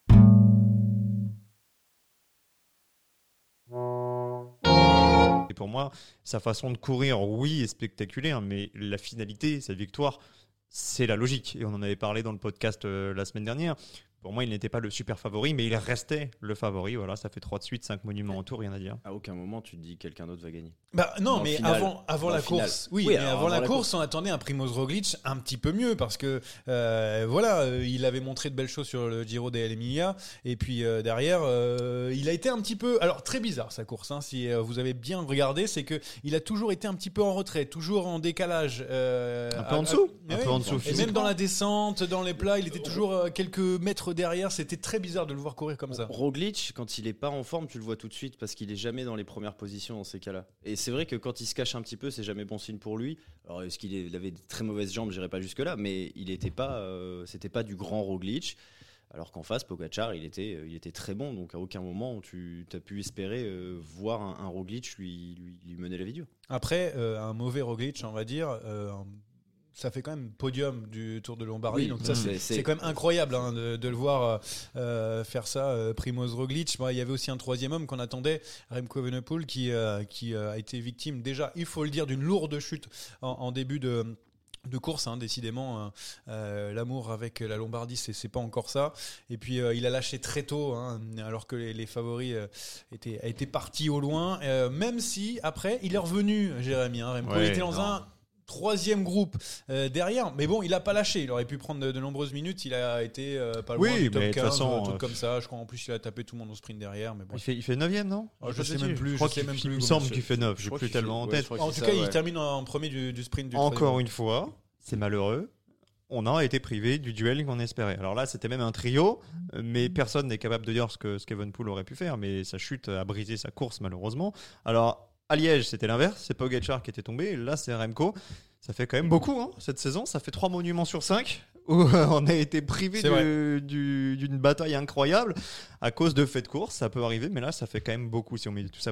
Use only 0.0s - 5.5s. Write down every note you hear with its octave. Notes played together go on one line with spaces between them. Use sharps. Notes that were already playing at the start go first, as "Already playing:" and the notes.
A2 G3
B2
D#2 A2 F3 C#4 A#4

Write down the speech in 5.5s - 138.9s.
Et pour moi, sa façon de courir, oui, est spectaculaire, mais la finalité, sa victoire, c'est la logique. Et on en avait parlé dans le podcast euh, la semaine dernière. Pour moi, il n'était pas le super favori, mais il restait le favori. Voilà, ça fait 3 de suite, 5 monuments en tour, rien à dire. À aucun moment, tu te dis quelqu'un d'autre va gagner. Bah non, Dans mais avant, avant Dans la course, oui, Oui, mais alors, avant, la, course, on attendait un Primoz Roglic un petit peu mieux parce que euh, voilà, euh, il avait montré de belles choses sur le Giro d'Emilia et puis euh, derrière, euh, il a été un petit peu, alors très bizarre sa course. Hein, si vous avez bien regardé, c'est que il a toujours été un petit peu en retrait, toujours en décalage, euh, Un peu à- en dessous à- Un oui. peu en dessous Et même dans la descente, dans les plats, il était toujours quelques mètres derrière. C'était très bizarre de le voir courir comme ça. Roglic, quand il est pas en forme, tu le vois tout de suite parce qu'il est jamais dans les premières positions dans ces cas-là. Et c'est vrai que quand il se cache un petit peu, c'est jamais bon signe pour lui. Alors est-ce qu'il avait de très mauvaises jambes, j'irai pas jusque là, mais il était pas, euh, c'était pas du grand Roglic. Alors qu'en face, Pogacar, il était, euh, il était très bon. Donc à aucun moment tu as pu espérer euh, voir un, un Roglic lui, lui, lui mener la vie dure. Après, euh, un mauvais Roglic, on va dire, euh, ça fait quand même podium du Tour de Lombardie. Oui, donc ça, mm. c'est quand même incroyable hein, de, de le voir euh, euh, faire ça, euh, Primoz Roglic. Moi, il y avait aussi un troisième homme qu'on attendait, Remco Evenepoel, qui, euh, qui a été victime déjà, il faut le dire, d'une lourde chute en, en début de de course, hein, décidément, euh, euh, l'amour avec la Lombardie, c'est c'est pas encore ça. Et puis euh, il a lâché très tôt, hein, alors que les, les favoris euh, étaient, étaient partis au loin. même si après il est revenu, Jérémy. Hein, Remco, Ouais, il était dans non. un troisième groupe euh, derrière, mais bon, il a pas lâché. Il aurait pu prendre de, de nombreuses minutes. Il a été euh, pas loin Oui, du top mais de toute 15, façon, un truc euh, comme ça. Je crois en plus il a tapé tout le monde au sprint derrière, mais bon. Il fait, il fait 9ème, non? Ah, je Pas sais même plus, Je crois je sais qu'il- même Il plus me semble qu'il fait 9, Je crois plus tellement fait- en tête. En tout ça, cas, il termine en premier du, du sprint du Encore une fois, c'est malheureux. On a été privé du duel qu'on espérait. Alors là, c'était même un trio, mais personne n'est capable de dire ce que Kevin Poole aurait pu faire. Mais sa chute a brisé sa course, malheureusement. Alors, à Liège, c'était l'inverse. C'est Pogacar qui était tombé. Là, c'est Remco. Ça fait quand même beaucoup hein, cette saison. Ça fait trois monuments sur cinq où on a été privé du- d'une bataille incroyable à cause de faits de course. Ça peut arriver, mais là, ça fait quand même beaucoup si on met tout ça